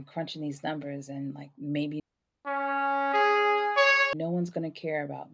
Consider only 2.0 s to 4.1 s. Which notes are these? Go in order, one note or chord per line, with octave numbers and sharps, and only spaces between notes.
C#4
G#4
C#5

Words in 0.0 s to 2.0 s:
crunching these numbers and like maybe